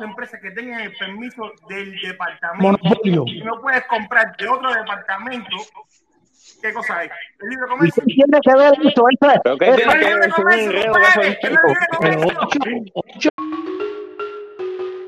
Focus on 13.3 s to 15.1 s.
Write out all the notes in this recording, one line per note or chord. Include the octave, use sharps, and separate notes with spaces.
D#4
E4
F#4
G#4
G#4
F#4
F#4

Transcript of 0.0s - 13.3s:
empresas que tengan el permiso del departamento. Monopolio. Y no puedes comprar de otro departamento. ¿Qué cosa hay? El libre ¿Y comercio. qué tiene que ver eso? Yo